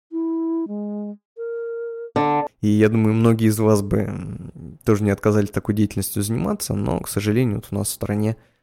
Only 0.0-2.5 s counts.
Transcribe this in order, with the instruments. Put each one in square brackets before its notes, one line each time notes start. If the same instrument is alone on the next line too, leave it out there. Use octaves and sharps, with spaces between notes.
[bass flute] E4
G#3
A#4
[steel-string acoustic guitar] D3